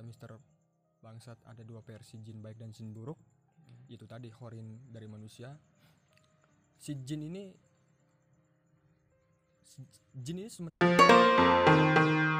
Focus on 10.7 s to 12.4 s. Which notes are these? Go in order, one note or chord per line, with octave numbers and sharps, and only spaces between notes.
F3
C#5
A#3 C5
F2
D#3
D#3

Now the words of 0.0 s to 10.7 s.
Mister Bangsat ada dua versi jin baik dan jin buruk itu tadi horin dari manusia si jin ini jin ini cuma